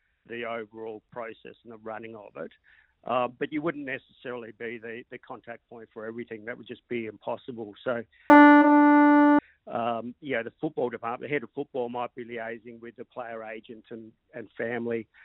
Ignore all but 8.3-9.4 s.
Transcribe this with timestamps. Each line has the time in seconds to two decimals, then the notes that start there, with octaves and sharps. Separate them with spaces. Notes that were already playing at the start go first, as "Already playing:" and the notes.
Already playing: D4
8.63 D4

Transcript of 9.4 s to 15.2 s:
um, yeah, the football department, the head of football might be liaising with the player agent and, and family,